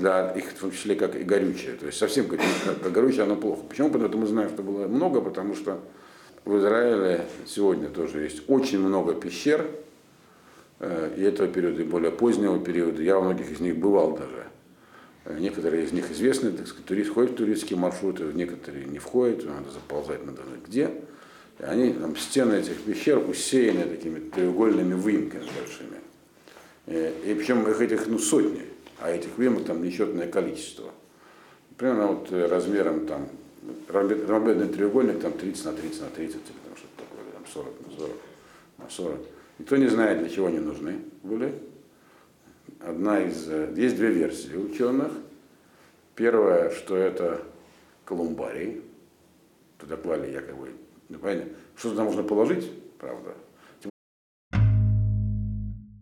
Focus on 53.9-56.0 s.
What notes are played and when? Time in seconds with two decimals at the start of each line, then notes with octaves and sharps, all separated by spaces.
54.53 G#1 G#3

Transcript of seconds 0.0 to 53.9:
для их, в том числе, как и горючее. То есть совсем как, как горючее, оно плохо. Почему? Потому что мы знаем, что было много, потому что в Израиле сегодня тоже есть очень много пещер, и этого периода, и более позднего периода. Я во многих из них бывал даже. Некоторые из них известны, так сказать, турист, ходят в туристские маршруты, некоторые не входят, надо заползать надо где. И они, там, стены этих пещер усеяны такими треугольными выемками большими. И, и причем их этих ну, сотни, а этих выемок там несчетное количество. Примерно вот размером там, ромбедный треугольник там 30 на 30 на 30, или там что-то такое, там 40 на 40 на 40. Никто не знает, для чего они нужны были одна из... Э, есть две версии ученых. Первая, что это колумбарий. Туда клали якобы... Ну, понятно, что туда можно положить, правда. Тем